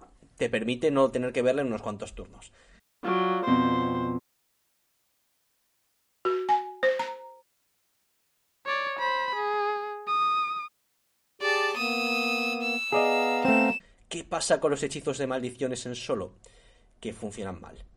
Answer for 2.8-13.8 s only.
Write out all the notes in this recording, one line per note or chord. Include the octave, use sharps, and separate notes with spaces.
F#3 F4 D5
F2 B2 C4 C5
F#4
G#5
C5
A#5
C#5 D5
C5 B5
G#4
D#6
G4 G#4 D5 A5
A#3 B3 D#6 E6
E6
B3 G#4 D5 D#5 F5 A#5
A3 C4 E7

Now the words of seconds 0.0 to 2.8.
te permite no tener que verle en unos cuantos turnos.